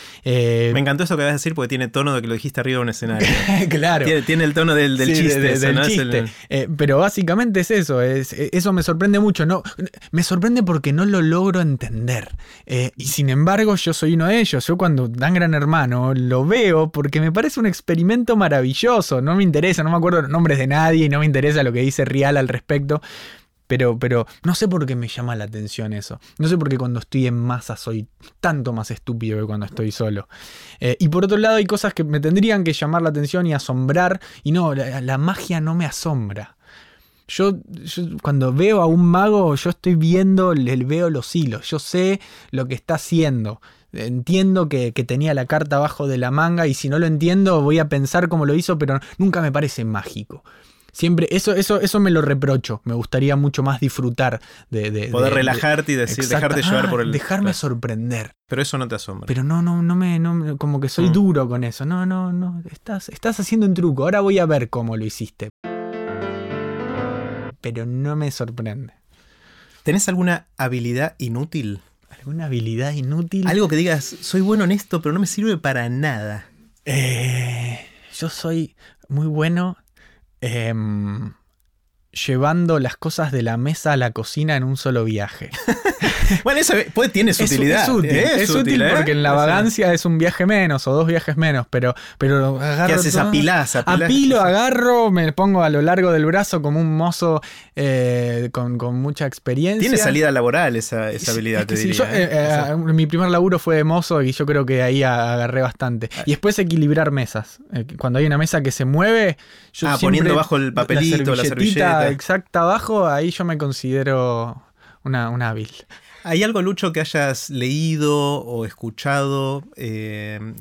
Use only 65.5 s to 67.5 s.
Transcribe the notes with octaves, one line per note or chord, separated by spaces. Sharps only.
F3 A3
A3
G2
G3
D3 A3
B3
C4
A1 B3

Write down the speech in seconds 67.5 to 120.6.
Pero no me sorprende. ¿Tenés alguna habilidad inútil? ¿Alguna habilidad inútil? Algo que digas, soy bueno en esto, pero no me sirve para nada. Eh, yo soy muy bueno. Eh, llevando las cosas de la mesa a la cocina en un solo viaje. bueno, eso pues, tiene su utilidad. Es útil, es, útil, ¿eh? porque en la vagancia es un viaje menos o dos viajes menos, pero, pero agarro. ¿Qué haces? Apilás, Apilo, agarro, me pongo a lo largo del brazo como un mozo eh, con, mucha experiencia. Tiene salida laboral esa, habilidad, te diría. ¿eh? mi primer laburo fue de mozo y yo creo que ahí agarré bastante. Ah. Y después equilibrar mesas. Cuando hay una mesa que se mueve, yo ah, poniendo bajo el papelito, la, servilleta. Exacta abajo, ahí yo me considero una, una hábil. ¿Hay algo, Lucho, que hayas leído o escuchado eh,